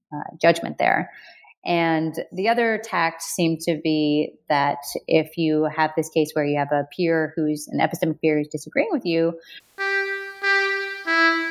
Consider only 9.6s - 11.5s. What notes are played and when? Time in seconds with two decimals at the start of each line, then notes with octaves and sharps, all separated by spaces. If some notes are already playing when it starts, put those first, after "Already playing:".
9.79 G4
10.43 G4
11.07 E4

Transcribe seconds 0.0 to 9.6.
uh, judgment there. And the other tact seemed to be that if you have this case where you have a peer who's an epistemic peer who's disagreeing with you,